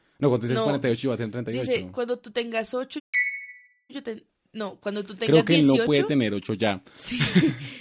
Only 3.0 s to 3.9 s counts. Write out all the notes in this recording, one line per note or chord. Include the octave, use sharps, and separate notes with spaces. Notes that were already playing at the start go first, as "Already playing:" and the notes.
B6 C#7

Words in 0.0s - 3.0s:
No, cuando tengas No. 48, yo voy a tener 38. Dice, cuando tú tengas 8,